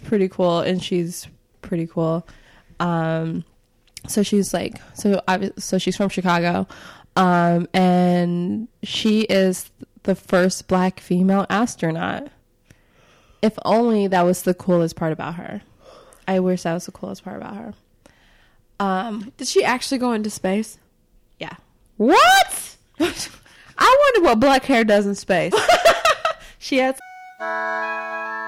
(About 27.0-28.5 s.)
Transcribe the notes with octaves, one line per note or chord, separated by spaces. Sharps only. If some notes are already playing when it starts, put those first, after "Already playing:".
Already playing: F#5
A3 E4 F#5
G#5
F#5
G#5
A5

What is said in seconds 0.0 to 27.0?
pretty cool and she's pretty cool. Um, so she's like so I so she's from Chicago. Um, and she is the first black female astronaut. If only that was the coolest part about her. I wish that was the coolest part about her. Um, Did she actually go into space? yeah. What? I wonder what black hair does in space. She has